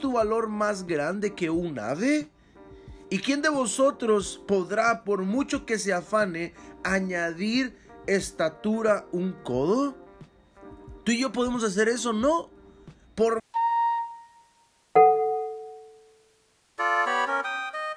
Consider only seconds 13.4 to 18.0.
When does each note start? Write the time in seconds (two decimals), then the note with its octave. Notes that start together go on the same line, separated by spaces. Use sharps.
13.55 A#5
14.95 A4 F#5
16.79 F4 A4 D5
17.06 B3 G4 C#5 B5
17.28 C#4 A#4
17.44 G5 D#6
17.74 D#5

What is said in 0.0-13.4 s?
tu valor más grande que un ave? ¿Y quién de vosotros podrá, por mucho que se afane, añadir estatura un codo? ¿Tú y yo podemos hacer eso? No. Por